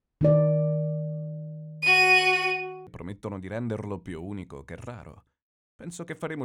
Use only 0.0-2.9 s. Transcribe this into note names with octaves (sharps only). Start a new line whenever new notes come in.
D#3 D#4 D5
F#4 D#7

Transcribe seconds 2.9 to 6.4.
promettono di renderlo più unico che raro. Penso che faremo